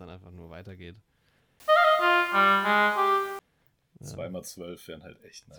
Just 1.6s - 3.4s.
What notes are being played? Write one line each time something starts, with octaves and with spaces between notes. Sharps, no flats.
D#5
F5
D#5
F4
G3
G#3
G4